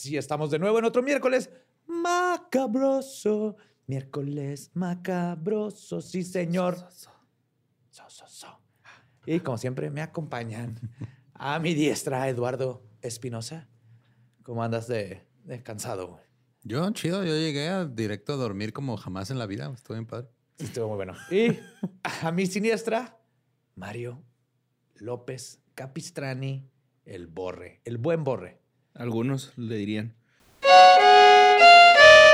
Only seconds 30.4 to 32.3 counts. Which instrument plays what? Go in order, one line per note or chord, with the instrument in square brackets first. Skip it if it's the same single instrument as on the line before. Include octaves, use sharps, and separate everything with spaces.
[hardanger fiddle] C#5 F#5
G#4 F#5
F5
D5 D#5